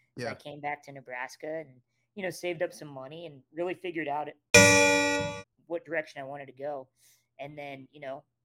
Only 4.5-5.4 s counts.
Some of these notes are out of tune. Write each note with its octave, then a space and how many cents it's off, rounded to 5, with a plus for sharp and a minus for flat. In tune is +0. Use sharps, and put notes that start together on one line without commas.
D4 -25 B4 -45